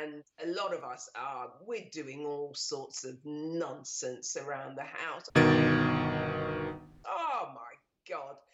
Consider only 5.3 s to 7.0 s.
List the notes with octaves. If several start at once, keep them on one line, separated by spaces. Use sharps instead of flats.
G1 B2 D#3 G#6 A6 D7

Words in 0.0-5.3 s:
And a lot of us are we're doing all sorts of nonsense around the house.